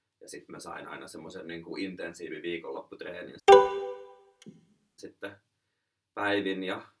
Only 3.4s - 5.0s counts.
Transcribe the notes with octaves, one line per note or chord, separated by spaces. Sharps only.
G4 B4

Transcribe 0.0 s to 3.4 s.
Ja sitten mä sain aina semmoisen niin kuin intensiivi viikonlopputreenin